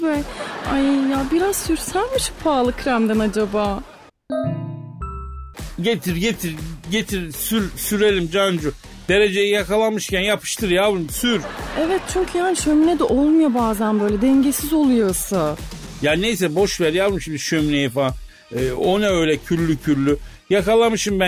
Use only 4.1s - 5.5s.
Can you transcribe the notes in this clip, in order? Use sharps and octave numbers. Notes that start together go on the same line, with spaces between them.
C4 D#5 E5
A#2 D3 E3
C2 E6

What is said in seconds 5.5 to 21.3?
Getir getir getir sür sürelim Cancu. Dereceyi yakalamışken yapıştır yavrum sür. Evet çünkü yani şömine de olmuyor bazen böyle dengesiz oluyor ısı. Ya neyse boş ver yavrum şimdi şömineyi falan. Ee, o ne öyle küllü küllü. Yakalamışım ben